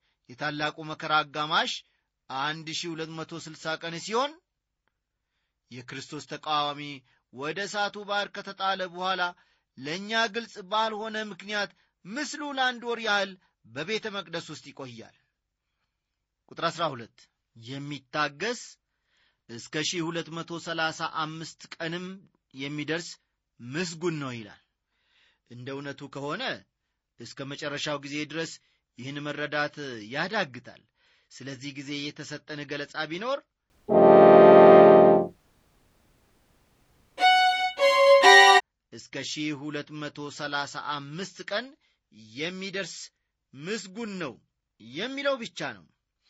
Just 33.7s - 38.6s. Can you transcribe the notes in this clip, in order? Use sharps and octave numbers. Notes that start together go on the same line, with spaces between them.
G2 C#3 F3 A3 G4 D#5
F#5
C#5 C6
G4 F#5 B5 A#6